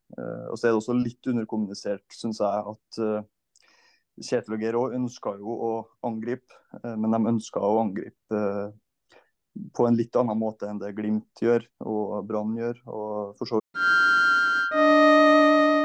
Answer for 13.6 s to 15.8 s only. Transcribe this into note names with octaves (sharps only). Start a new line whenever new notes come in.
F6 G6
D4 D#5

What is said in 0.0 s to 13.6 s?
Eh, og så er det også litt underkommunisert, syns jeg, at Kjetil og Geir òg ønska jo å angripe, men de ønska å angripe på en litt annen måte enn det Glimt gjør, og Brann gjør, og for så